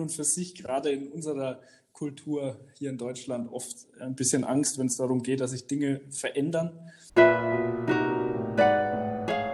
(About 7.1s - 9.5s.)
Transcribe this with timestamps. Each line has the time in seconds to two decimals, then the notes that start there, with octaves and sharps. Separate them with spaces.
7.16 A#2 F4 G#4 B4 E5
7.52 B2
7.87 C3 D#4 F#4 A#4
8.10 B2
8.34 A2
8.57 G#2 B4 D5 F#5
8.93 A2
9.28 G#4 C#5 F5